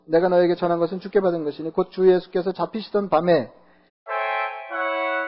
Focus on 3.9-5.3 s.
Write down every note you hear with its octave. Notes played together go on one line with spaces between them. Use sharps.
A4 C5 C#5 E5 G5 G#5
E4 C#5 F#5